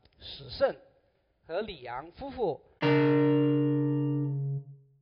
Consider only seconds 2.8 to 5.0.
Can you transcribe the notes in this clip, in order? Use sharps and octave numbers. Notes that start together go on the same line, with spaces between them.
C#3 D4 A#4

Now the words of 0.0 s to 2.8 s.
史胜和李阳夫妇